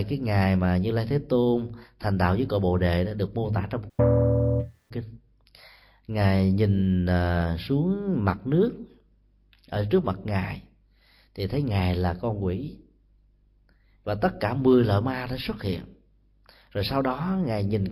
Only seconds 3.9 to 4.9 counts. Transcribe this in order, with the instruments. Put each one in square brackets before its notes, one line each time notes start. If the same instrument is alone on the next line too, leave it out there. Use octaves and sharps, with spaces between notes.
[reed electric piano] D#2 A#2 C#4 B4 D5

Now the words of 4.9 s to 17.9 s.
kinh ngài nhìn à, xuống mặt nước, ở trước mặt ngài, thì thấy ngài là con quỷ. Và tất cả mười lợ ma đã xuất hiện. Rồi sau đó ngài nhìn